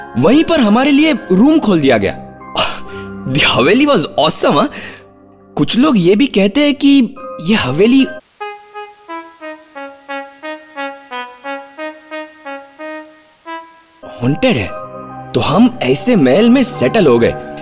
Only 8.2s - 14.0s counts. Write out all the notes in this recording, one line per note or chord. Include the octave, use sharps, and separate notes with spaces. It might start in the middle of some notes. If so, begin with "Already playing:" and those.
G#4
G#4
E4
D#4
C#4
C#4
D#4
C#4
B3
C#4
D#4
D#4
C#4
D#4
E4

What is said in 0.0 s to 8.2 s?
वहीं पर हमारे लिए रूम खोल दिया गया। हवेली वॉज़ ऑसम कुछ लोग ये भी कहते हैं कि ये हवेली